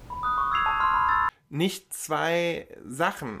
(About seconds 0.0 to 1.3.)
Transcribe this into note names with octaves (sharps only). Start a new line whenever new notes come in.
B5
D#6 F#6
C#6
E6 G#6 C7 F7
A5
C6 F6
B5
E6 A6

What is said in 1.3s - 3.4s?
nicht zwei Sachen.